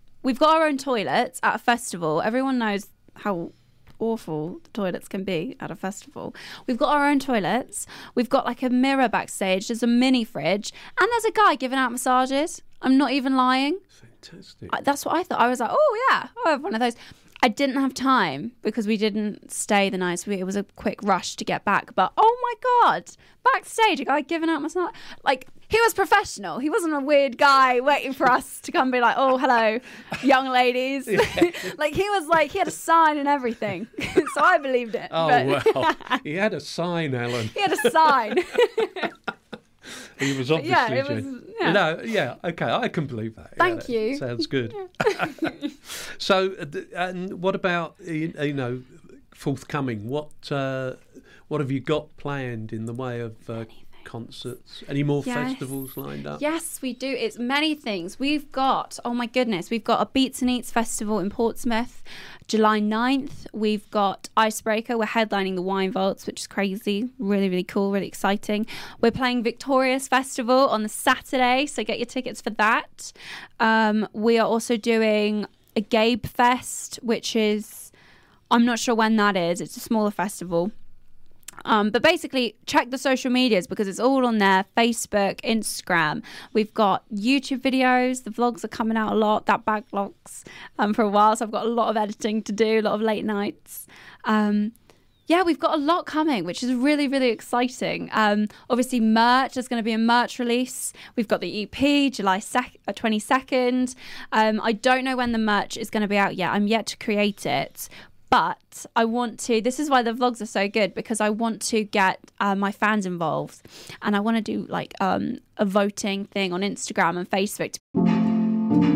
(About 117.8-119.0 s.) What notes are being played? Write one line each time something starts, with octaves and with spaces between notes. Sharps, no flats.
F3 A3 C4
C#3 F3 A#3 D4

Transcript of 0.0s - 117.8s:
we've got our own toilets at a festival. Everyone knows how awful the toilets can be at a festival. We've got our own toilets. We've got like a mirror backstage. There's a mini fridge, and there's a guy giving out massages. I'm not even lying. Fantastic. I- that's what I thought. I was like, oh yeah, I'll have one of those. I didn't have time because we didn't stay the night. So it was a quick rush to get back. But oh my god, backstage, a guy giving out my massage. Like he was professional. He wasn't a weird guy waiting for us to come and be like, oh hello, young ladies. like he was like he had a sign and everything. so I believed it. Oh But- well, he had a sign, Alan. he had a sign. He was obviously. yeah, it was- yeah. No, yeah, okay, I can believe that. Yeah, Thank that you. Sounds good. so, uh, and what about you you know forthcoming? What uh, what have you got planned in the way of uh, concerts? Any more Yes. festivals lined up? Yes, we do. It's many things. We've got, oh my goodness, we've got a Beats and Eats festival in Portsmouth, July 9th. We've got Icebreaker. We're headlining the Wine Vaults, which is crazy. Really, really cool, really exciting. We're playing Victorious Festival on the Saturday, so get your tickets for that. Um, we are also doing a Gabe Fest, which is, I'm not sure when that is. It's a smaller festival. Um, but basically, check the social medias because it's all on there Facebook, Instagram. We've got YouTube videos. The vlogs are coming out a lot. That backlogs um, for a while. So I've got a lot of editing to do, a lot of late nights. Um, yeah, we've got a lot coming, which is really, really exciting. Um, obviously, merch. There's going to be a merch release. We've got the EP July sec- uh, 22nd. Um, I don't know when the merch is going to be out yet. I'm yet to create it. But I want to, this is why the vlogs are so good because I want to get uh, my fans involved and I want to do like um, a voting thing on Instagram and Facebook to